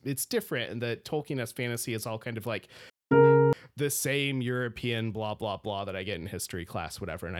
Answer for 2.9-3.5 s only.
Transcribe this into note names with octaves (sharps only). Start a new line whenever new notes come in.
C#3 A#4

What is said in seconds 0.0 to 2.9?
it's different, and that Tolkien as fantasy is all kind of like